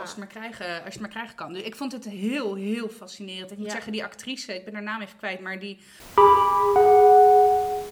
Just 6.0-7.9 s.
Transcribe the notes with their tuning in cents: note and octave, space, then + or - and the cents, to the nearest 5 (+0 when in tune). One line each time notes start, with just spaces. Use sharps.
G#4 -35 B5 +0 D6 +0
G#4 +0 F#5 +0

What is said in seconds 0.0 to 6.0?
als, het maar krijgen, als je het maar krijgen kan. Dus ik vond het heel, heel fascinerend. Ik moet Ja. zeggen, die actrice, ik ben haar naam even kwijt, maar die,